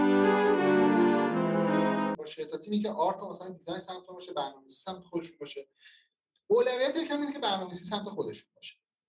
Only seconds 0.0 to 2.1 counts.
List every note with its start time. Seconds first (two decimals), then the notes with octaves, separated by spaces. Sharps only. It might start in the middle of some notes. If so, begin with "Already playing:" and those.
Already playing: G3 B3 D4
0.24 G#4
0.60 D3 G3 A#3 D4 F#4
0.95 F4
1.32 E3 G#3 C4
1.68 D#4